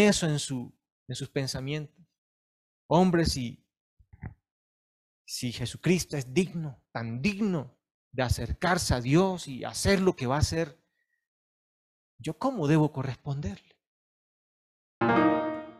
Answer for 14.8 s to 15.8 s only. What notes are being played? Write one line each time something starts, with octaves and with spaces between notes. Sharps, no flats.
A#2
A#3
D#4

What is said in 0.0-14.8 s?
eso en, su, en sus pensamientos. Hombre, si, si Jesucristo es digno, tan digno de acercarse a Dios y hacer lo que va a hacer, ¿yo cómo debo corresponderle?